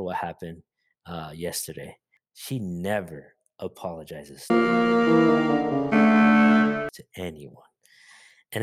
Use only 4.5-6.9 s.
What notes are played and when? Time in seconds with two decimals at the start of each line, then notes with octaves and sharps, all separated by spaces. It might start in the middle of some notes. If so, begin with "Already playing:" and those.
Already playing: F3 A#3
5.07 E3
5.28 D#3
5.49 D3
5.71 C#3
5.92 D3 A3